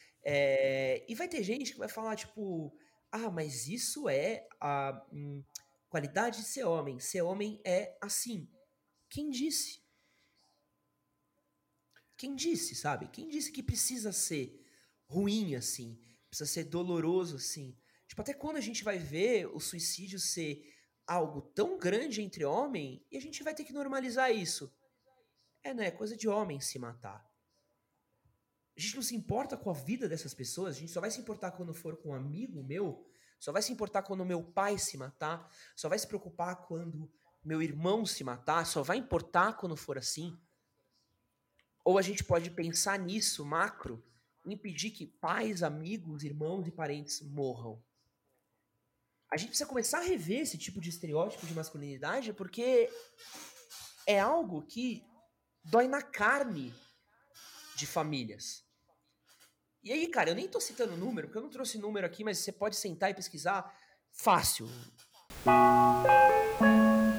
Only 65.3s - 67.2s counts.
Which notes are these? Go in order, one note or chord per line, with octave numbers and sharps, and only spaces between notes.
B2 F#4 E5 G#5
C5 G#5
A4
A3 C#5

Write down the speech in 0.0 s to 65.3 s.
É, e vai ter gente que vai falar, tipo, ah, mas isso é a hum, qualidade de ser homem. Ser homem é assim. Quem disse? Quem disse, sabe? Quem disse que precisa ser ruim assim? Precisa ser doloroso assim? Tipo, até quando a gente vai ver o suicídio ser algo tão grande entre homem e a gente vai ter que normalizar isso? É, né? Coisa de homem se matar. A gente não se importa com a vida dessas pessoas, a gente só vai se importar quando for com um amigo meu, só vai se importar quando meu pai se matar, só vai se preocupar quando meu irmão se matar, só vai importar quando for assim. Ou a gente pode pensar nisso, macro, impedir que pais, amigos, irmãos e parentes morram. A gente precisa começar a rever esse tipo de estereótipo de masculinidade, porque é algo que dói na carne de famílias. E aí, cara, eu nem tô citando número, porque eu não trouxe número aqui, mas você pode sentar e pesquisar fácil.